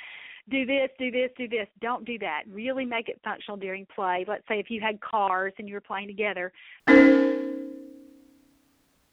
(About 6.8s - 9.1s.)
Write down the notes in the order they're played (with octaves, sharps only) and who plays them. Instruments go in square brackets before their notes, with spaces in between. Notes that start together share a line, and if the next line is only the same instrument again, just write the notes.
[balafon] B3 C#4 D#4 A#4 C5